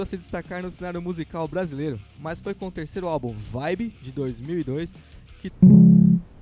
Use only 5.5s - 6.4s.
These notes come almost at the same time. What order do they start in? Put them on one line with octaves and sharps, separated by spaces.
F#3 C#3 G#3 F3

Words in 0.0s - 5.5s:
a se destacar no cenário musical brasileiro, mas foi com o terceiro álbum Vibe, de 2002, que